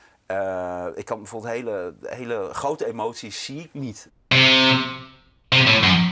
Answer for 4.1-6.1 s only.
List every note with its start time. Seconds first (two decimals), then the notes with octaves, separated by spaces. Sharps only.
4.32 C3
5.52 C3
5.67 A2
5.83 F#2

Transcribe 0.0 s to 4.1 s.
Eh, ik kan bijvoorbeeld hele, hele grote emoties zie ik niet.